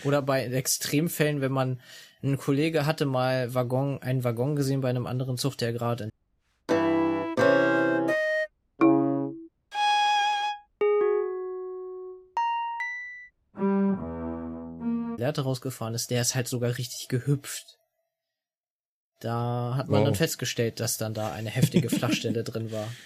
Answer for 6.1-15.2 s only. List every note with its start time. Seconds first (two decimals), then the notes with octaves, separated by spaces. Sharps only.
6.69 G2 E3 E4
7.37 C3 E3 C#4 C5
8.08 D#5
8.81 C#3 E4
9.75 G#5
10.81 G#4
11.01 F#4
12.37 A#5
12.80 B6
13.57 G3
13.96 E2
14.79 A#3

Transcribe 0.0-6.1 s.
Oder bei Extremfällen, wenn man, ein Kollege hatte mal Waggon, einen Waggon gesehen bei einem anderen Zug, der gerade in